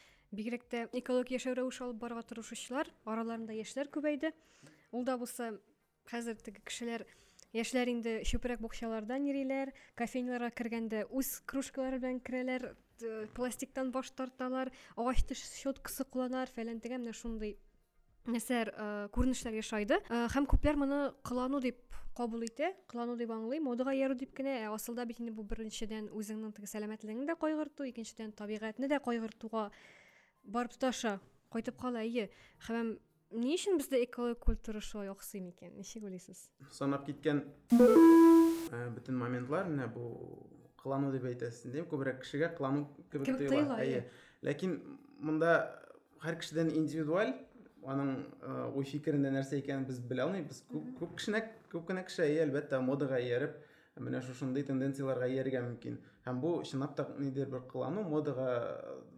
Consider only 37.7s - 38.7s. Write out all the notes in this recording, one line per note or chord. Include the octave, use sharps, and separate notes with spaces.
A#3
B4
A4
E4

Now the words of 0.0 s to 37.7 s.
Бигрәк тә экологик яшәү рәвеше алып барырга тырышучылар араларында яшьләр күбәйде. Ул да булса хәзер теге кешеләр яшьләр инде чүпрәк букчалардан йөриләр кофейняларга кергәндә үз кружкалары белән керәләр пластиктан баш тарталар агач теш щеткасы кулланалар фәлән тегән менә шундый нәрсәләр күренешләр яшайды һәм күпләр моны кылану дип кабул итә кылану дип аңлый модага иярү дип кенә. Ә асылда бит инде бу беренчедән үзеңнең теге сәламәтлегеңне дә кайгырту икенчедән табигатьне дә кайгыртуга барып тоташа кайтып кала әйе. Һәм ни өчен бездә экологик культура шулай аксый микән ничек уйлыйсыз санап киткән